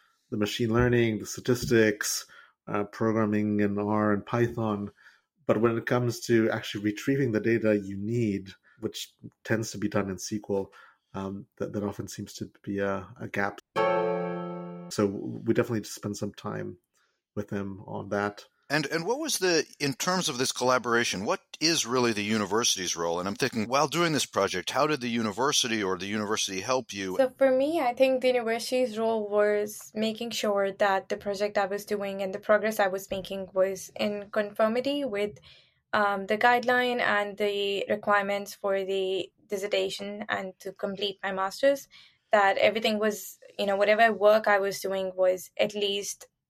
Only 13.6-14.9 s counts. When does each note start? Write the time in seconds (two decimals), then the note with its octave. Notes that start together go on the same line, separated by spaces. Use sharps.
13.76 F3 A4 C#5 G5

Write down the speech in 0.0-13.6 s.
the machine learning, the statistics, uh, programming in R and Python, but when it comes to actually retrieving the data you need, which tends to be done in SQL, um, that, that often seems to be a, a gap.